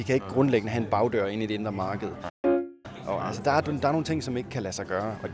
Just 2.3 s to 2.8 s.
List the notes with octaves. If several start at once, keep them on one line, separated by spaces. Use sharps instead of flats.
C#4 F4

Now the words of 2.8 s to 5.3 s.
Og altså, der, er, der er nogle ting, som ikke kan lade sig gøre, og